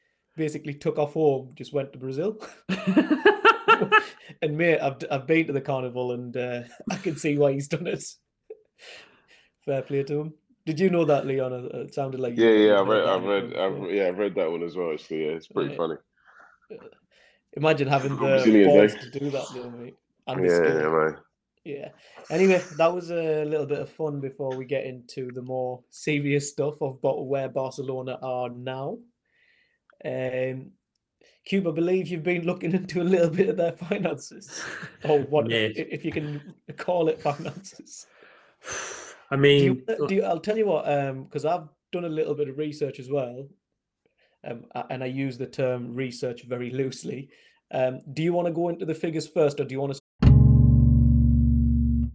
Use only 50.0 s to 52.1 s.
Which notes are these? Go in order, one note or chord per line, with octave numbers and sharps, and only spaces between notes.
C#2 A#2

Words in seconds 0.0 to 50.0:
Basically took off home. Just went to Brazil. and mate, I've I've been to the carnival and uh, I can see why he's done it. Fair play to him. Did you know that, Leon? Uh, It sounded like yeah, yeah. I've read, that I've read, I've, yeah, I've read that one as well. Actually, yeah, it's pretty Yeah. funny. Imagine having the Brazilians, balls to do that, though, mate. And Yeah, skill. yeah, man. Yeah. Anyway, that was a little bit of fun before we get into the more serious stuff of where Barcelona are now. Um, Cube, I believe you've been looking into a little bit of their finances, or what, Mate. if you can call it finances. I Do mean, you, do you, I'll tell you what, um, because I've done a little bit of research as well, um, and I use the term research very loosely. Um, do you want to go into the figures first, or do you want us